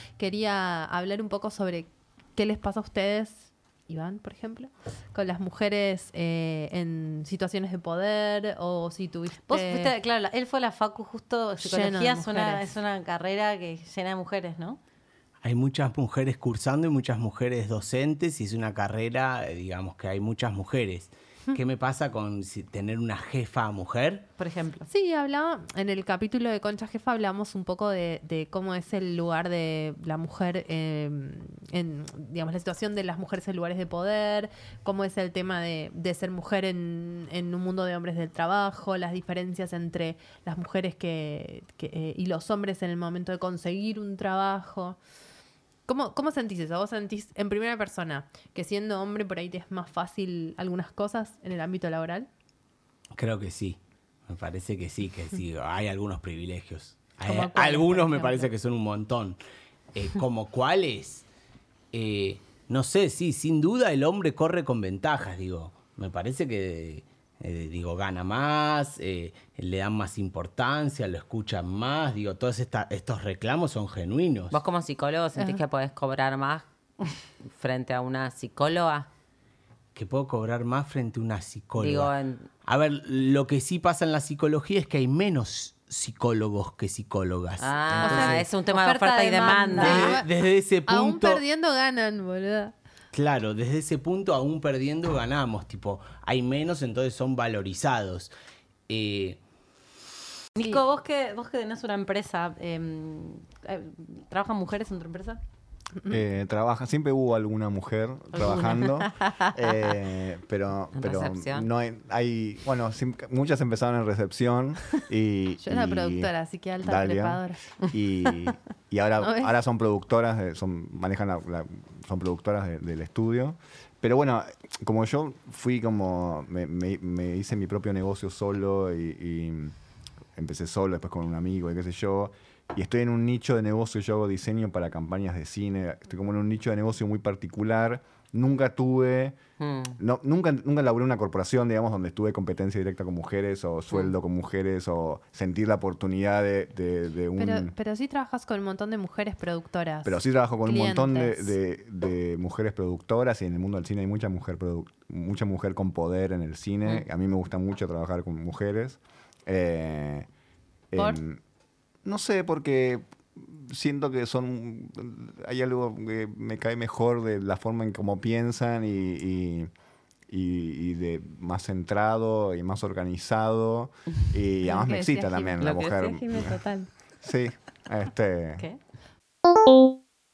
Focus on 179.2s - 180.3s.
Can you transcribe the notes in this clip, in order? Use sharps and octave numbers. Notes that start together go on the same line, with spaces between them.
F4
A4
C4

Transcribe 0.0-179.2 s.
quería hablar un poco sobre qué les pasa a ustedes, Iván, por ejemplo, con las mujeres eh, en situaciones de poder o si tuviste... Vos fuiste, claro, la- él fue a la Facu justo, psicología es una, es una carrera que llena de mujeres, ¿no? Hay muchas mujeres cursando y muchas mujeres docentes y es una carrera, eh, digamos, que hay muchas mujeres. ¿Qué me pasa con si- tener una jefa mujer? Por ejemplo. Sí, hablaba, en el capítulo de Concha Jefa hablamos un poco de, de cómo es el lugar de la mujer, eh, en, digamos, la situación de las mujeres en lugares de poder, cómo es el tema de, de ser mujer en, en un mundo de hombres del trabajo, las diferencias entre las mujeres que, que, eh, y los hombres en el momento de conseguir un trabajo. ¿Cómo, ¿Cómo sentís eso? ¿Vos sentís en primera persona que siendo hombre por ahí te es más fácil algunas cosas en el ámbito laboral? Creo que sí. Me parece que sí, que sí. Hay algunos privilegios. Hay- ¿Como cuáles, algunos me parece que son un montón. Eh, ¿Como cuáles? Eh, no sé, sí, sin duda el hombre corre con ventajas, digo. Me parece que, eh, digo, gana más, eh, le dan más importancia, lo escuchan más, digo, todos esta- estos reclamos son genuinos. Vos como psicólogo sentís que podés cobrar más frente a una psicóloga. que puedo cobrar más frente a una psicóloga. Digo, en- A ver, lo que sí pasa en la psicología es que hay menos psicólogos que psicólogas. Ah, Entonces, es un tema de oferta, y demanda. demanda. desde, desde ese Aún punto, perdiendo ganan, boludo. Claro, desde ese punto aún perdiendo ganamos, tipo, hay menos, entonces son valorizados. Eh, Nico, vos que, vos que tenés una empresa, eh, eh, ¿trabajan mujeres en tu empresa? Eh, trabaja, siempre hubo alguna mujer trabajando, eh, pero, ¿En pero recepción? no hay, hay- bueno, sim- muchas empezaron en recepción y Yo era y- productora, así que alta Dalia. trepadora. y, y ahora, ahora son productoras, son manejan la- la- son productoras de- del estudio. Pero bueno, como yo fui como me, me- me hice mi propio negocio solo y, y empecé solo, después con un amigo y qué sé yo. Y estoy en un nicho de negocio, yo hago diseño para campañas de cine, estoy como en un nicho de negocio muy particular. Nunca tuve, Mm. no, nunca, nunca laburé en una corporación, digamos, donde estuve competencia directa con mujeres o sueldo con mujeres o sentir la oportunidad de, de- de un... Pero, pero sí trabajas con un montón de mujeres productoras. Pero sí trabajo con un montón de, de- de mujeres productoras y en el mundo del cine hay mucha mujer produ- mucha mujer con poder en el cine. A mí me gusta mucho trabajar con mujeres. Eh, ¿Por? No sé, porque siento que son hay algo que me cae mejor de la forma en cómo piensan y, y- y- y de más centrado y más organizado y además me excita también la Lo mujer. total. Sí, este ¿Qué?